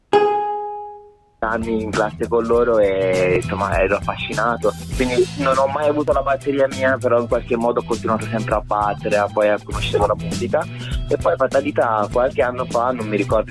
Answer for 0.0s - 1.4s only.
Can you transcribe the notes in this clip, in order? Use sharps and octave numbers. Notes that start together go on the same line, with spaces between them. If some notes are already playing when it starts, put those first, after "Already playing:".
G#4